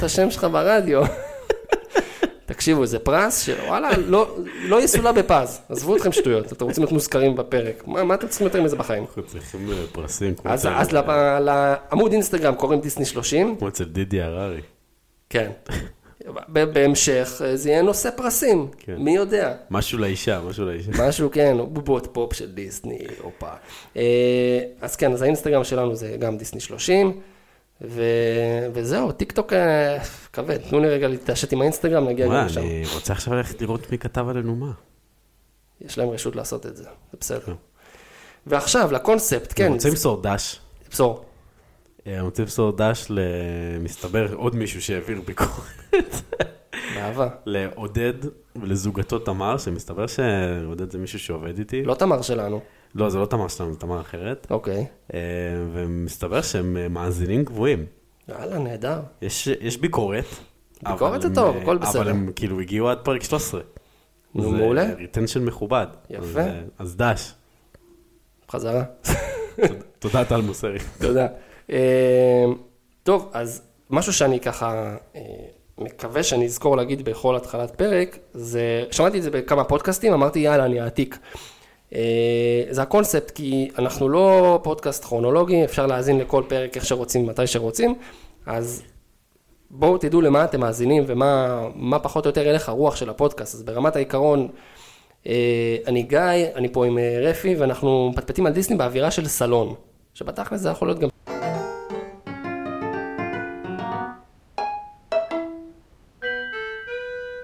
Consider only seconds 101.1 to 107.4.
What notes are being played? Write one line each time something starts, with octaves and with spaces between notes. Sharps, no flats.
B2 D3 C#4 D4 E5 F5
E3 A3 D5 F5 A5
G4 G#4 A#4
G3 A4 C#5
C#4
F4
D#5
A4
G4
F4
B4
F#3
A#3
B3
G#5
E5
E4
B3 G6 B6 F#7
A4
B4